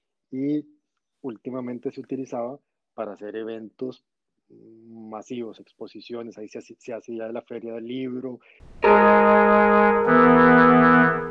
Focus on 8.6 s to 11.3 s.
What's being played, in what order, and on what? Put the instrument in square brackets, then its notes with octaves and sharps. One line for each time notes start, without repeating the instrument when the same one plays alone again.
[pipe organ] G#3 [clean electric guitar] G#4 A#4
[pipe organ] E3 B3